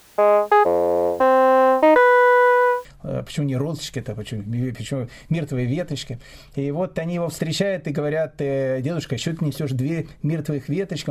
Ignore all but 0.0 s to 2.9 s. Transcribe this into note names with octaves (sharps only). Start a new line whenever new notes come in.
G#3
G#4
F2
C4
D#4
B4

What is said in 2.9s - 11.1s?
э, почему не розочки-то, почему, почему мертвые веточки. И вот они его встречают и говорят, «Э, дедушка, что ты несешь две мертвых веточки?